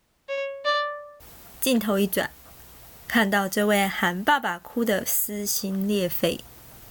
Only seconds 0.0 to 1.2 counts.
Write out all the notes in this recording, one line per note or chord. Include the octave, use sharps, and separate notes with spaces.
C#5
D5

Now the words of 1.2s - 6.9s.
镜头一转，看到这位韩爸爸哭得撕心裂肺，